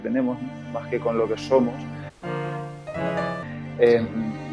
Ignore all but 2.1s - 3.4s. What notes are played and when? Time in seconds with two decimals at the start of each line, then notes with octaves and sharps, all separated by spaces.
2.23 D3 F3 A#3 F5
2.87 D#5
2.94 F2 C#3 E3 G#3 C#4 E5
3.06 D#5
3.17 D5